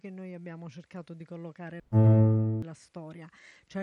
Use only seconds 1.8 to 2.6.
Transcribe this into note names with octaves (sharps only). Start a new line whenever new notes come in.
A2